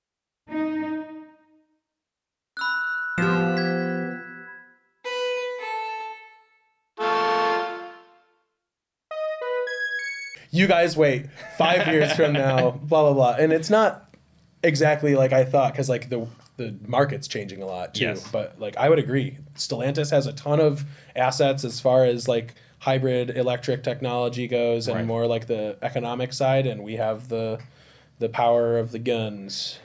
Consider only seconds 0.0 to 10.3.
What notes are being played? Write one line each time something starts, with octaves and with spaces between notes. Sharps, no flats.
D#4
B5 E6 F#6
F3 B3 G4 E7
G#6 B6
B4
A4
F4 A4 C#6
D#5
B4
G#6
C#7